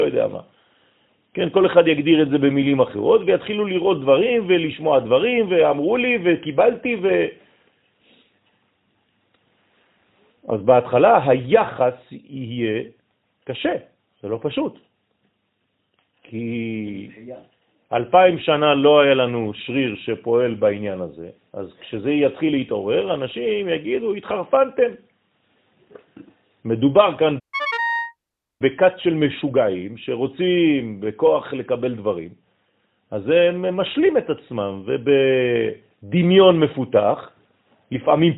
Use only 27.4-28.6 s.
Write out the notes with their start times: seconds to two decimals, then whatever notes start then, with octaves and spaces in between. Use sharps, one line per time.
27.54 C#6
27.60 D5
27.66 C#6
27.72 A#4
27.78 A#5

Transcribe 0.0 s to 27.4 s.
יודע מה. כן, כל אחד יגדיר את זה במילים אחרות, ויתחילו לראות דברים ולשמוע דברים, ואמרו לי, וקיבלתי, ו... אז בהתחלה היחס יהיה קשה, זה לא פשוט. כי אלפיים שנה לא היה לנו שריר שפועל בעניין הזה, אז כשזה יתחיל להתעורר, אנשים יגידו, התחרפנתם. מדובר כאן